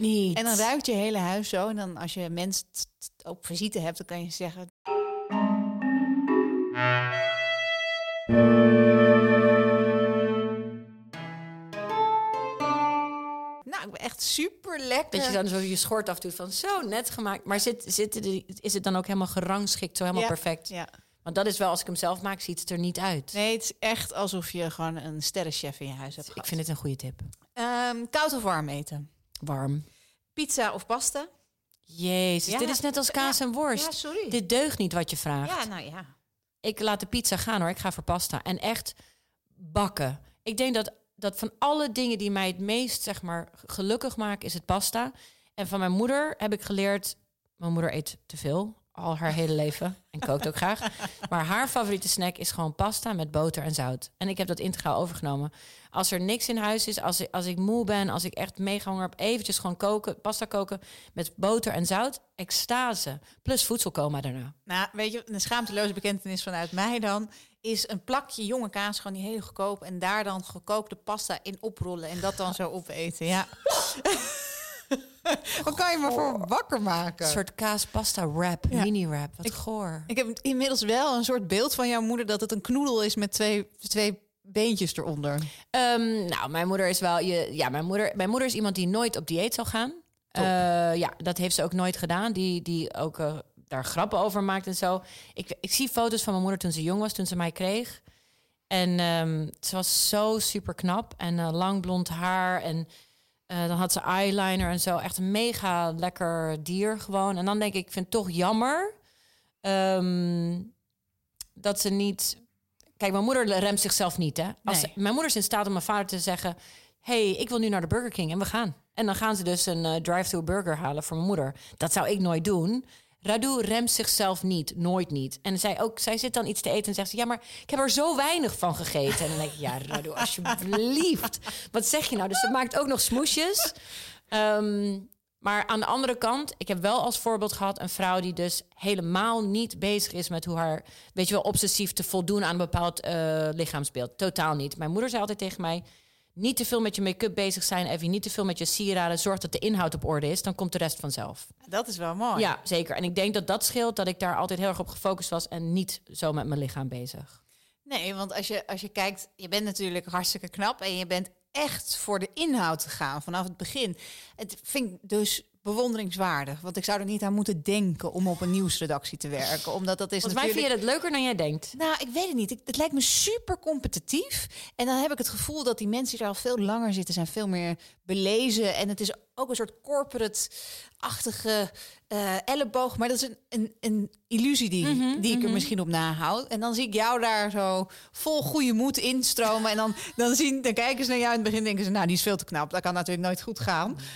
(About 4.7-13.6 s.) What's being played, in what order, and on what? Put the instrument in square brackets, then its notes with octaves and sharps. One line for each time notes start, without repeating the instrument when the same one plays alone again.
[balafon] G4 G#4 G5 A#5
G3 G#3 C4 A5 A#5 C6
F3 C4
C#4
C4 D#4 F#4 G#4
[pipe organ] B2
E5
[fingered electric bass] A#2 [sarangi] A3 [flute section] D5
[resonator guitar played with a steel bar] E3
G#3
A4
C5
D4